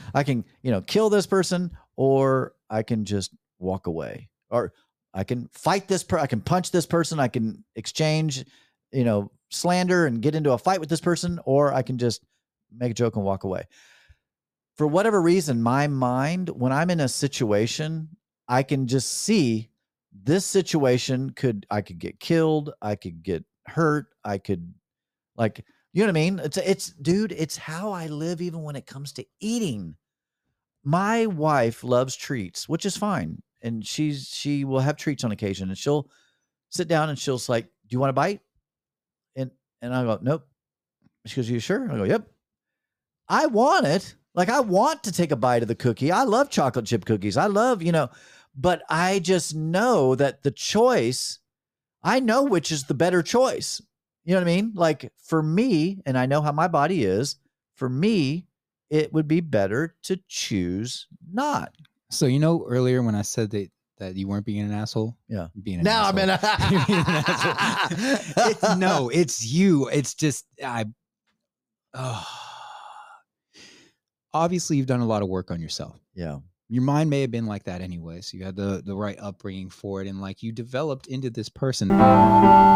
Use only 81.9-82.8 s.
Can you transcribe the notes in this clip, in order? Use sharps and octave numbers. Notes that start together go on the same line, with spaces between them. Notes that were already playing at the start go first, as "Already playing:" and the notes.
Already playing: G2 E3 G3
A2 C4
D4
A2
D4
G3 D4